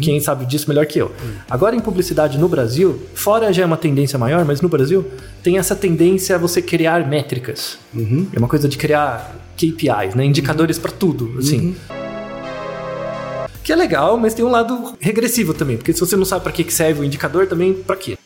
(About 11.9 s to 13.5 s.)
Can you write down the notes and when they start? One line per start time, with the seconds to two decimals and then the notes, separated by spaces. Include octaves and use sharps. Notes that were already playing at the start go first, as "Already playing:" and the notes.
Already playing: C3 E3 G#3 C#5 E5
12.42 C5 D#5
13.12 C#5 E5